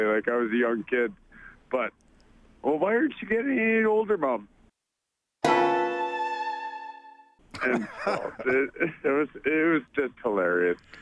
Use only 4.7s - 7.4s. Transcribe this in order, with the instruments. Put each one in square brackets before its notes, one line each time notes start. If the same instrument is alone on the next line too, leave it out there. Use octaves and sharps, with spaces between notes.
[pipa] A#3 C#4 A4 [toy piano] F4 F5 [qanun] B4 [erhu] A5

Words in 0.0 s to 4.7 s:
Like I was a young kid, but well, why aren't you getting any older, mom?